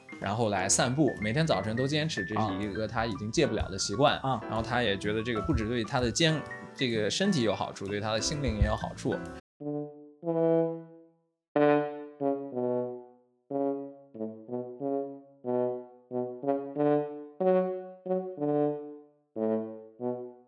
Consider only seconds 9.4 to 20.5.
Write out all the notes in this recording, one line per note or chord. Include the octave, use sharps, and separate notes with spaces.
D3
E3
D3
C#3
B2
C#3
A2
B2
C#3
B2
B2
C#3
D3
F#3
F#3
D3
A2
B2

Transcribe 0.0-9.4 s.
然后来散步，每天早晨都坚持，这是一个他已经戒不了的习惯啊。然后他也觉得这个不止对他的肩这个身体有好处，对他的心灵也有好处。